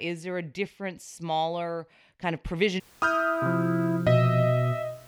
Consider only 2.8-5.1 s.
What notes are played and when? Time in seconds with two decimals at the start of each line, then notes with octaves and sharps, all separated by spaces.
3.02 E4 D#6 F6 G6
3.42 C3 F3
4.07 B2 D#5 E5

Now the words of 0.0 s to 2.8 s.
Is there a different, smaller kind of provision?